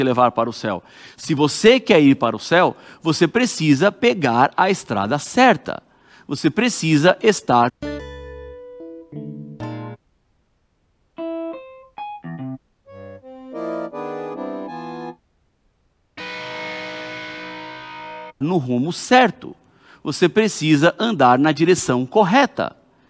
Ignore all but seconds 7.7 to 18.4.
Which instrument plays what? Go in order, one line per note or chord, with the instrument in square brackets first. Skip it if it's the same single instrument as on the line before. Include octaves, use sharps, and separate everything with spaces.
[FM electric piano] C#2 A4 A6 [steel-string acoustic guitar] D4 D#4
[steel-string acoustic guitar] B4
[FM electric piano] E4
D3 D#3 A3
[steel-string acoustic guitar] A#2 G#3 [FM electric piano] D#4 A5 C6
[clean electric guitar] E4
C5
G#5
E2
C3
[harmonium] G2 C#5
C4
F3 A#3 E4 A#4 D5 D#5
D#3 B3 D4 G#4 B4 D5
G3 B3 C4 D4 E4
E3 B3 F4 G#5 A5
[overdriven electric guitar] D#4 B4